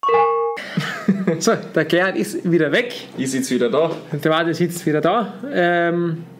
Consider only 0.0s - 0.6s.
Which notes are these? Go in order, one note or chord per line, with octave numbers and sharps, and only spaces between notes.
C#6
A#4
G#5